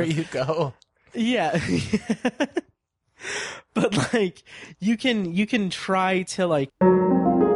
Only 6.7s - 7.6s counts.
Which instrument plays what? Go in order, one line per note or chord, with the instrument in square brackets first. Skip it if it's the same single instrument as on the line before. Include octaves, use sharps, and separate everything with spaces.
[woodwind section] A#2 G#3 D#4 [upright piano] F#3
[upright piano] C4
F4
G#4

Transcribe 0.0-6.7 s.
where you go. yeah. but like you can you can try to like